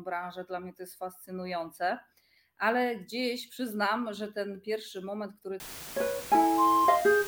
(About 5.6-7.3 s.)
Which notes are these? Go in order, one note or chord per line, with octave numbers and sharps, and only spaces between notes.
B4 C#5
E4 A4 G#5
C6
D#5 F5
G#4 G6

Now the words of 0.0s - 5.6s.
branżę, dla mnie to jest fascynujące ale gdzieś przyznam, że ten pierwszy moment, który